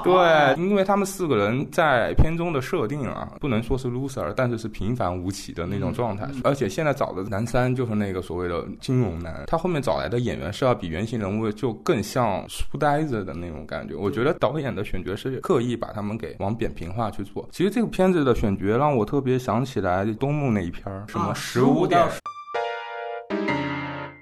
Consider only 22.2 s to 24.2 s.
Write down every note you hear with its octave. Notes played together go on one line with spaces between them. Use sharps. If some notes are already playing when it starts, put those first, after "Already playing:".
D6
A#4 B4 D5 F5 G#5 A#5
G3 G#3 D#4 E4 G4
F2 C#3 D4 A#5 B6 C7